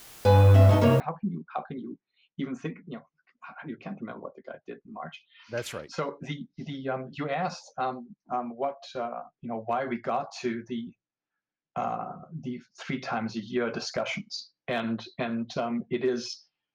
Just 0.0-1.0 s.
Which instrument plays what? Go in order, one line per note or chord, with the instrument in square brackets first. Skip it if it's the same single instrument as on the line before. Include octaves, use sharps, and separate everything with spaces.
[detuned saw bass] G2 [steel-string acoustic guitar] B4 G#5
[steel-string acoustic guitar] C4 E5
B2 A3 D#4
[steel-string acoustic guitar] C3 C#5 [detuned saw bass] A#3